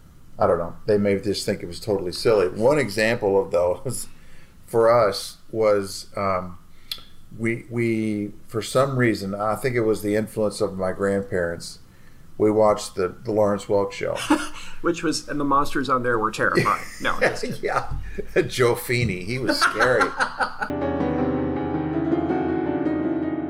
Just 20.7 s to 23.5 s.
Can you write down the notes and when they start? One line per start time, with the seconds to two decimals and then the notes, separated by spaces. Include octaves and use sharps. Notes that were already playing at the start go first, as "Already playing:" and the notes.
Already playing: E2 C3 D4
20.81 E2 C#4
21.00 D#3 B3
21.18 C3 C4
21.37 E2
21.56 E2
21.74 D#3
21.92 C#3 E4
22.05 E4
22.11 F2 F4
22.29 F2 F#4
22.48 E3 F#4
22.66 C#3 D4
22.85 F2 D#4
23.03 F2 E4
23.22 E3 D#4